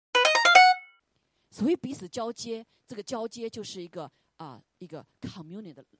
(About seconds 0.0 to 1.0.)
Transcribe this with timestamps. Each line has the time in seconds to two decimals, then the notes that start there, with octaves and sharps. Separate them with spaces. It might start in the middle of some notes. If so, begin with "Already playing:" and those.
0.15 B4
0.25 D#5
0.35 A#5
0.45 F5
0.55 F#5